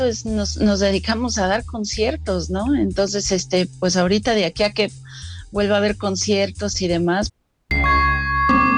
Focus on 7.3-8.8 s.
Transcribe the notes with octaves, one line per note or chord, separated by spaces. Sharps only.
C#2 C7
C#6 G#6
A#3 C4 D6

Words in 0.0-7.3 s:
es nos, dedicamos a dar conciertos, ¿no? Entonces, este, pues ahorita de aquí a que vuelva a haber conciertos y demás,